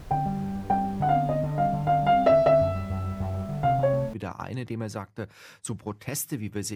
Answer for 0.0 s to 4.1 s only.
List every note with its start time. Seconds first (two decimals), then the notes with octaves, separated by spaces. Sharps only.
0.11 D3 G5
0.26 G3
0.40 G2
0.55 G2
0.70 G3 G5
0.84 G2
1.00 D3 F#5
1.09 B3 F5
1.29 D3 D#5
1.43 D3
1.58 G3 F5
1.73 D3
1.87 D3 F5
2.02 G3 F5
2.17 C4
2.26 E5
2.31 D3
2.46 D3 E5
2.60 F#2
2.75 G3
2.90 F#2
3.05 G3
3.20 F#2
3.34 G3
3.49 D3
3.63 C3 F5
3.78 C3 C#5
3.93 A3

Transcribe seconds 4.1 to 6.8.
wieder ein, indem er sagte, so Proteste, wie wir sie